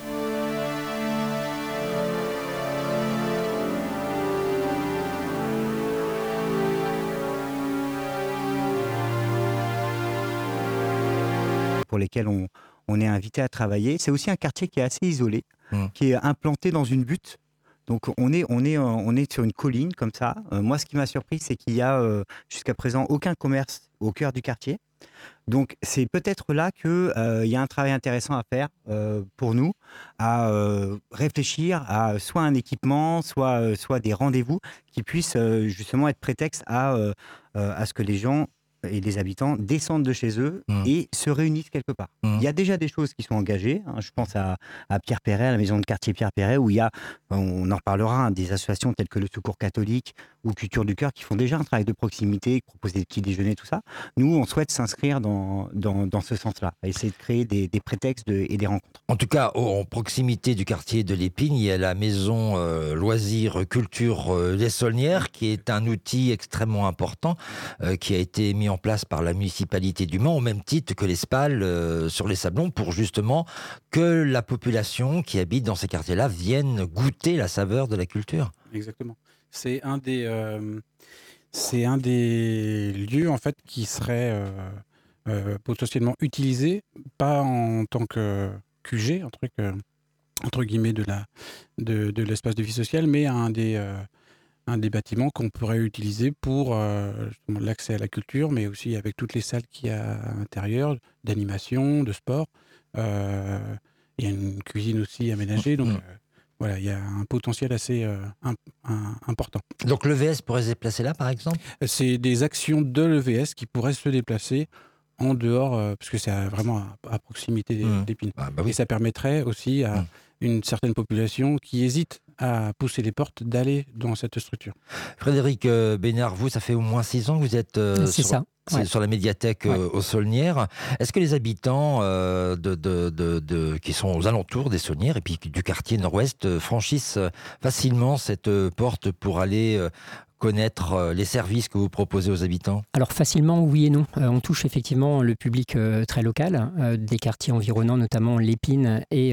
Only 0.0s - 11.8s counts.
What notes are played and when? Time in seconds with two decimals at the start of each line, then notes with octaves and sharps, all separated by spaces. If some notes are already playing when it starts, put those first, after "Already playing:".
Already playing: D3 A3 D4 D5
0.32 E5
0.77 E5
1.19 E5
1.63 C#3 F3 A3 D5
2.50 E5
2.95 E5
3.38 F2 C#3 G3 D4
3.82 G4
5.12 C#3 E3 A3
5.99 G4
6.88 C#3 G3 C#4
7.75 G4
8.18 G4
8.62 A#2 G3 D4 F4
10.36 A#2 F3 A#3 C#4 G4
10.80 F4
11.23 G4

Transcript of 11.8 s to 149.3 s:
pour lesquelles on, on est invité à travailler. C'est aussi un quartier qui est assez isolé, mmh. qui est implanté dans une butte. Donc on est on est on est sur une colline comme ça. moi, ce qui m'a surpris, c'est qu'il y a jusqu'à présent aucun commerce au cœur du quartier. Donc c'est peut-être là que euh, il y a un travail intéressant à faire euh, pour nous, à euh, réfléchir à soit un équipement, soit des rendez-vous qui puissent justement être prétexte à ce que les gens et les habitants descendent de chez eux mmh. et se réunissent quelque part. Mmh. Il y a déjà des choses qui sont engagées. Hein. Je pense à, à, Pierre Perret, à la maison de quartier Pierre Perret, où il y a, on en reparlera, hein, des associations telles que le Secours catholique ou Culture du cœur qui font déjà un travail de proximité, qui proposent des petits déjeuners, tout ça. Nous, on souhaite s'inscrire dans, dans, dans, ce sens-là, essayer de créer des, des prétextes de, et des rencontres. En tout cas, en proximité du quartier de l'Épine, il y a la maison euh, loisirs culture euh, Les Saulnières, qui est un outil extrêmement important, euh, qui a été mis en place par la municipalité du Mans, au même titre que l'ESPAL euh, sur les Sablons, pour justement que la population qui habite dans ces quartiers-là vienne goûter la saveur de la culture. Exactement. C'est un des, euh, c'est un des lieux en fait qui serait euh, euh, potentiellement utilisé, pas en tant que QG, un truc entre guillemets de la de, de l'espace de vie sociale, mais un des un des bâtiments qu'on pourrait utiliser pour euh, l'accès à la culture, mais aussi avec toutes les salles qu'il y a à l'intérieur, d'animation, de sport. Euh, il y a une cuisine aussi aménagée, donc mmh. euh, voilà, il y a un potentiel assez un, un, important. Donc l'EVS pourrait se déplacer là, par exemple? C'est des actions de l'EVS qui pourraient se déplacer en dehors, parce que c'est vraiment à, à proximité Mmh. d'Épines. Ah, bah oui. Et ça permettrait aussi à Mmh. une certaine population qui hésite à pousser les portes d'aller dans cette structure. Frédéric euh, Bénard, vous, ça fait au moins six ans que vous êtes euh, sur, ça. c'est ouais. sur la médiathèque Ouais. euh, aux Saulnières. Est-ce que les habitants euh, de, de, de, de- qui sont aux alentours des Saulnières et puis du quartier nord-ouest euh, franchissent facilement cette euh, porte pour aller euh, connaître euh, les services que vous proposez aux habitants? Alors facilement, oui et non. Euh, on touche effectivement le public euh, très local, des quartiers environnants, notamment l'Épine et